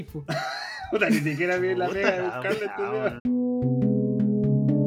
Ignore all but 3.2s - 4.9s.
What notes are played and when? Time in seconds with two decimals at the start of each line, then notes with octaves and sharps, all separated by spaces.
3.25 B3
3.62 C3
3.82 G#3
4.20 G#3
4.44 C#3
4.69 D4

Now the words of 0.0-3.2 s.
pues. Puta, ni siquiera vi la pega de la buscarle este weá, video.